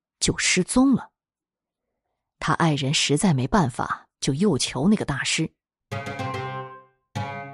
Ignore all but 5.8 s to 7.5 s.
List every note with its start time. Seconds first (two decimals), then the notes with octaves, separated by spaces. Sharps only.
5.92 C#3 C#4
6.06 C#3 C#4
6.19 C3 C4
6.34 C3 C4
7.15 C#3 C#4